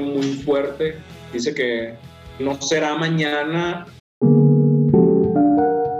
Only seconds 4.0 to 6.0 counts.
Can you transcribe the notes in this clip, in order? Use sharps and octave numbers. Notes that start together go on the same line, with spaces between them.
D3 F#3 A#3 B3 G#4
F3 G#3 C#4 F#4 G4 A4
D4 F5
A#4 F#5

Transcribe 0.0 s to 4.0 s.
muy fuerte. Dice que no será mañana